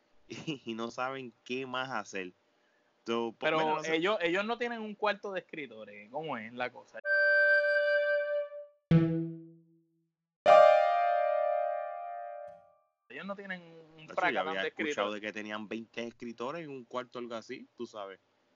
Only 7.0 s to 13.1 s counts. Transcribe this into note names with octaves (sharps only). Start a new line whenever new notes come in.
D5 G6
E3
D5 D#5 F5 G5 D6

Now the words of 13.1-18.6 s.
Ellos no tienen un fracatán de escritores. de que tenían 20 escritores en un cuarto algo así, tú sabes.